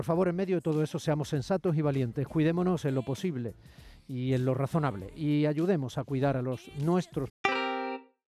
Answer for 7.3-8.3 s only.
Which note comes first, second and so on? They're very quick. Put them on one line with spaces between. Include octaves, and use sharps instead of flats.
G4 C4 B4 A#4